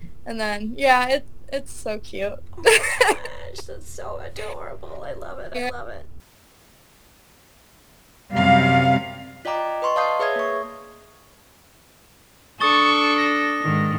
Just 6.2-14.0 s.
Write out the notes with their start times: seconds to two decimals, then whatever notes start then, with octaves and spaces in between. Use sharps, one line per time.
8.34 F#2 C3 G3 C4 F5
9.45 F4 D5 D#5 G5 A#5 D6
9.82 B4 D#5 C6 C#6
9.96 D5 F5 A5 D#6 G6 C7
10.19 G#4 B4 C#5 E5 D#6 G#6
10.36 A#3 C#6
12.60 D4 A4 C#6 D#6 A6 G7
13.17 A#6
13.62 G#2 D#3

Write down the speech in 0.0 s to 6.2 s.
And then yeah, it it's so cute. Gosh, that's so adorable. I love it. I love it.